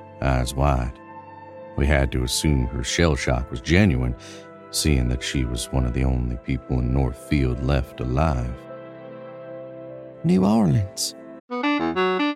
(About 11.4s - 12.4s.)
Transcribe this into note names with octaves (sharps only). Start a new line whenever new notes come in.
B3
D4
E2
F#3
D4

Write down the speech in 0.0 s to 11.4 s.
eyes wide. We had to assume her shell shock was genuine, seeing that she was one of the only people in Northfield left alive. New Orleans,